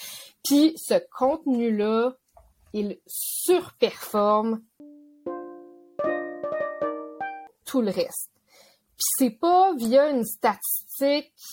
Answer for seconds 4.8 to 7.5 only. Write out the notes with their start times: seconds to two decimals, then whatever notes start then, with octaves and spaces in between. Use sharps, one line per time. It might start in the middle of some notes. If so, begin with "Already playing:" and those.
Already playing: D4
5.26 D4 F4 C5
5.99 D5
6.04 D4 F4 C5 D#5
6.44 D5
6.52 D#5
6.60 D5
6.82 D#4 A#4 D5
7.21 G5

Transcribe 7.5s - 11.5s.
tout le reste. Puis c'est pas via une statistique